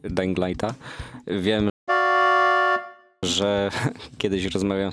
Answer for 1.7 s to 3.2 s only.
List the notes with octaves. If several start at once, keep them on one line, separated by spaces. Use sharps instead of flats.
F#4 D5 F5